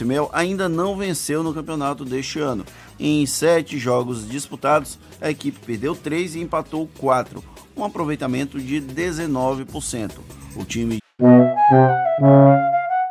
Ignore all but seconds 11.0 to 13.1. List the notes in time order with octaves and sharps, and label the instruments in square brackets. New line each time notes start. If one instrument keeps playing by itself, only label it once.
[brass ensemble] B2 [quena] D#5
[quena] E5
G#5
[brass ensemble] C3 [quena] G5
[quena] F#5
E5
[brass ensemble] C#3 [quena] E5
[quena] F5
F5
F#5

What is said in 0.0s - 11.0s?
Mel ainda não venceu no campeonato deste ano. Em sete jogos disputados, a equipe perdeu três e empatou quatro, um aproveitamento de 19%. O time